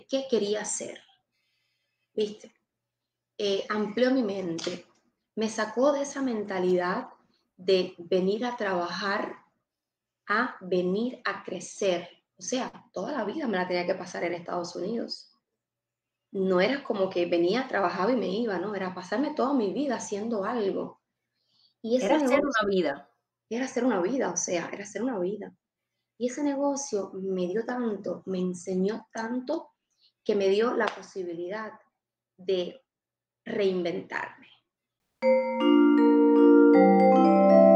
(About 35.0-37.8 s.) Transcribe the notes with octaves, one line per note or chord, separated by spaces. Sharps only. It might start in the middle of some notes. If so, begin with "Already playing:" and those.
A#3 C5
D4 F4
A#3 A#4
D4 F4
G3 C5
C5
C4 E4
D5
G3 E5